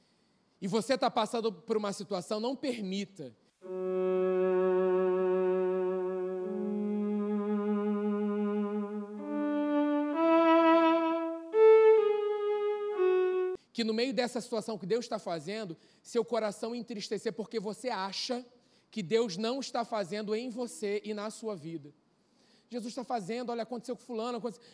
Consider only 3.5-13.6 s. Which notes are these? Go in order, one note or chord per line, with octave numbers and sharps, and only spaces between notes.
F#3
G#3
D4
E4
A4
G#4
F#4